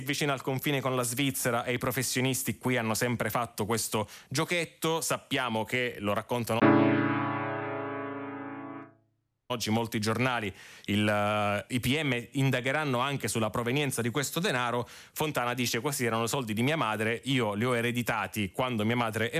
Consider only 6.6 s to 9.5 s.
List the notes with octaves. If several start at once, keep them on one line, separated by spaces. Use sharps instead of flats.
A2 C#3 D4 E4